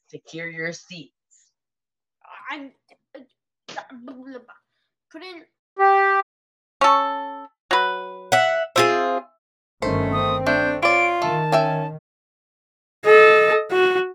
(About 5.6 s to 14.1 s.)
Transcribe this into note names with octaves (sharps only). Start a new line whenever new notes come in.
G4
C#4 A4
F#3 B4
E5 F#5
C4 F4 G#4 E5
G1 D#3 A3 C#4 C5
C4 D#6
A3 D4 G6
F4 C#5 D5 D7
D#3 A3 A5
C#4 E5 G5 G#5
A4 D#5
F#4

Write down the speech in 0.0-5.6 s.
Secure your seats. I'm put in